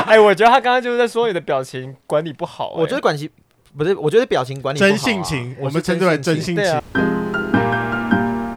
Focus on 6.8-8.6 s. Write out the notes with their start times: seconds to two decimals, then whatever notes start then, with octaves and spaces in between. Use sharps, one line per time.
6.95 C3 F3 G#3 G6
7.34 F6
7.54 A#2 G3 A#3 G6
7.72 G6
7.92 F6
8.11 A#2 G3 A#3 G6